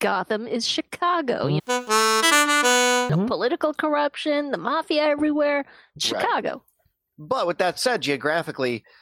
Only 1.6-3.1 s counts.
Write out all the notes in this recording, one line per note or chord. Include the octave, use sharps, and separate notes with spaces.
B3
A3
E4
D4
D4
B3